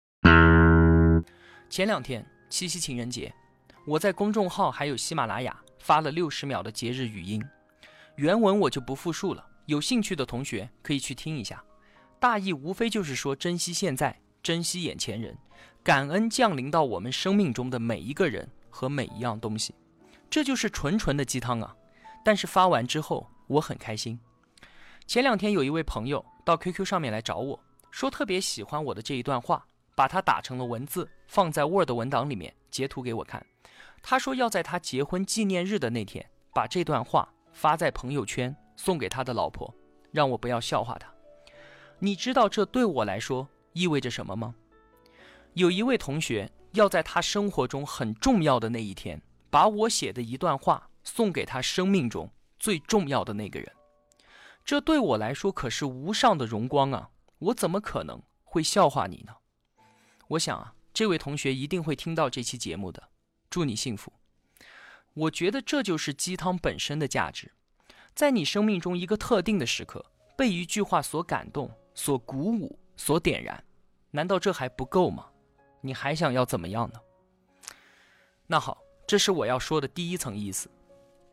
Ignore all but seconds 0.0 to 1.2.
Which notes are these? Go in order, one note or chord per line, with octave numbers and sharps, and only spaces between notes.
E2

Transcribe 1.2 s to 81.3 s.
前两天七夕情人节，我在公众号还有喜马拉雅发了六十秒的节日语音，原文我就不复述了，有兴趣的同学可以去听一下。大意无非就是说珍惜现在。珍惜眼前人，感恩降临到我们生命中的每一个人和每一样东西，这就是纯纯的鸡汤啊！但是发完之后，我很开心。前两天有一位朋友到 QQ 上面来找我说，特别喜欢我的这一段话，把它打成了文字，放在 Word 文档里面，截图给我看。他说要在他结婚纪念日的那天，把这段话发在朋友圈，送给他的老婆，让我不要笑话他。你知道这对我来说？意味着什么吗？有一位同学要在他生活中很重要的那一天，把我写的一段话送给他生命中最重要的那个人。这对我来说可是无上的荣光啊！我怎么可能会笑话你呢？我想啊，这位同学一定会听到这期节目的。祝你幸福。我觉得这就是鸡汤本身的价值，在你生命中一个特定的时刻，被一句话所感动、所鼓舞、所点燃，难道这还不够吗？你还想要怎么样呢？那好，这是我要说的第一层意思。